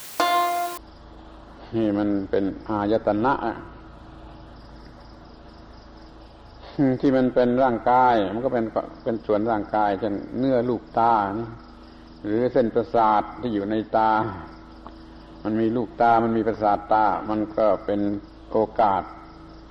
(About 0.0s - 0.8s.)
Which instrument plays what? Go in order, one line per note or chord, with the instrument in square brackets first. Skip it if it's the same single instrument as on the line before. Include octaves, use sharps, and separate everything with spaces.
[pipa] F4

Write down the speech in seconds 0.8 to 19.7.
นี่มันเป็นอายตนะที่มันเป็นร่างกาย มันก็เป็นเป็นส่วนร่างกายเช่นเนื้อลูกตาหรือเส้นประสาทที่อยู่ในตามันมีลูกตา มันมีประสาทตา มันก็เป็นโอกาส